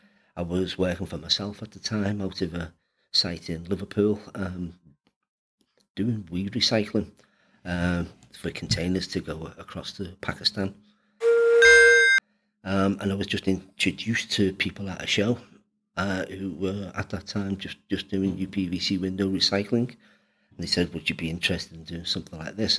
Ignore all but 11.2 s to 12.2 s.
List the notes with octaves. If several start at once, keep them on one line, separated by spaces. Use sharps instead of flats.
A#4
G6 C7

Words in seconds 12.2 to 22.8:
Um, and I was just introduced to people at a show uh, who were at that time just, just doing UPVC window recycling. And they said, Would you be interested in doing something like this?